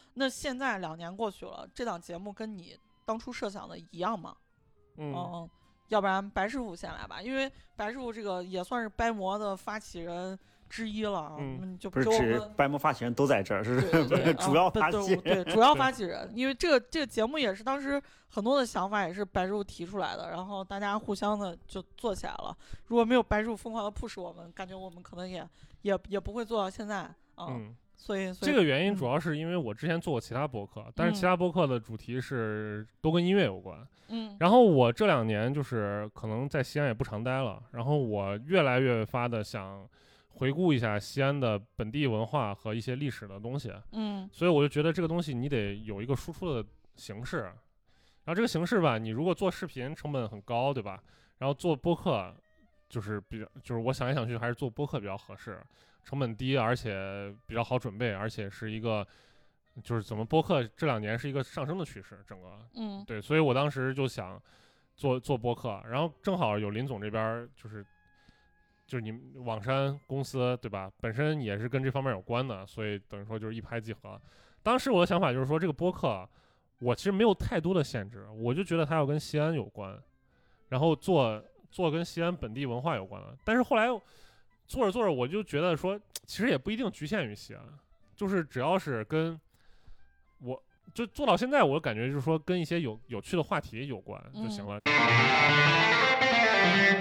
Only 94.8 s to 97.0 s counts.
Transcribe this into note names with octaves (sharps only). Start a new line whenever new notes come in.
D3
A#2
A#2
C3
D3
D3
E3
A3
A#3
C4
C4
A#3
A3
G3
F3
G3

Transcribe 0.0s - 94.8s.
那现在两年过去了，这档节目跟你当初设想的一样吗？嗯嗯，要不然白师傅先来吧，因为白师傅这个也算是掰膜的发起人之一了啊，就不是我们。指掰膜发起人都在这儿，是主要发起对主要发起人，因为这个这个节目也是当时很多的想法也是白师傅提出来的，然后大家互相的就做起来了。如果没有白师傅疯狂的 push 我们，感觉我们可能也 也也不会做到现在啊。嗯，所以所以这个原因嗯主要是因为我之前做过其他播客，但是嗯其他播客的主题是都跟音乐有关。嗯然后我这两年就是可能在西安也不常待了，然后我越来越发的想回顾一下西安的本地文化和一些历史的东西，嗯。所以我就觉得这个东西你得有一个输出的形式，然后这个形式吧，你如果做视频成本很高，对吧？然后做播客就是比较，就是我想来想去还是做播客比较合适，成本低，而且比较好准备，而且是一个就是怎么播客这两年是一个上升的趋势，整个嗯。对，所以我当时就想做做播客，然后正好有林总这边就是就是你网山公司对吧，本身也是跟这方面有关的，所以等于说就是一拍即合。当时我的想法就是说，这个播客我其实没有太多的限制，我就觉得它要跟西安有关，然后做做跟西安本地文化有关的。但是后来做着做着，我就觉得说，其实也不一定局限于西安，就是只要是跟我就做到现在，我感觉就是说跟一些有有趣的话题有关就行了。